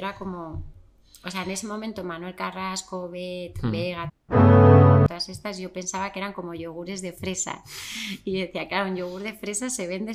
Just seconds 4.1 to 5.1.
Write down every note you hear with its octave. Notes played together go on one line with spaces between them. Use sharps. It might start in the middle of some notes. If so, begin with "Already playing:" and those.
G2 C#3 A3 B3